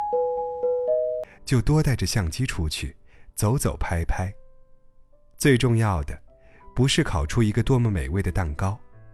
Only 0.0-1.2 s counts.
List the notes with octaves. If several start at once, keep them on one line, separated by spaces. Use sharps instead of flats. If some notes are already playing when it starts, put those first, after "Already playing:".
Already playing: G#5
B4
G#5
B4
D#5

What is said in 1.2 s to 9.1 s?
就多带着相机出去走走拍拍。最重要的，不是烤出一个多么美味的蛋糕，